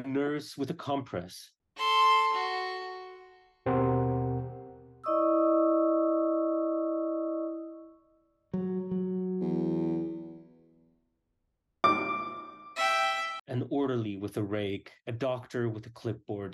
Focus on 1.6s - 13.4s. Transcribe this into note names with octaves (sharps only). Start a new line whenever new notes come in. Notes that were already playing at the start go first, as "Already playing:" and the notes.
A4 C6
F#4
D#2 B2 C4 G4 A#4 F#5
E4 D5 D#5 C#6 D#6 E6
F#3
F#3
E2
D6
E5 G5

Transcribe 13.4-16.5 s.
an orderly with a rake, a doctor with a clipboard,